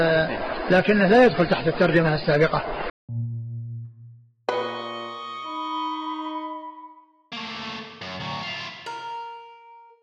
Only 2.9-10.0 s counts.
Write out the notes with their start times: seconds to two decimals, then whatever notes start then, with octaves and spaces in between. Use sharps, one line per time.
3.09 A#2
4.49 A#2 B4 D#5 C#6
5.45 D#4 B5
7.33 A3 A#3
8.01 F#2
8.20 D2 F#3
8.43 E4 F4
8.86 A#4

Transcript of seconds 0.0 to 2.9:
لكنه لا يدخل تحت الترجمة السابقة